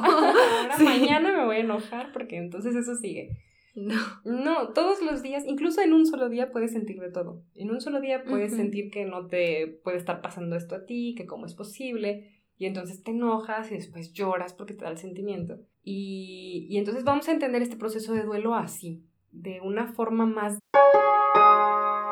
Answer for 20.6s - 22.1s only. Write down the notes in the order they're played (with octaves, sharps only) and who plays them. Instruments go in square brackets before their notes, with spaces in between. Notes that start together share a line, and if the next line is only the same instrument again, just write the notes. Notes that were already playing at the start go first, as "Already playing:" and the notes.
[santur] C#5 G#5
G#4
G#3 D#6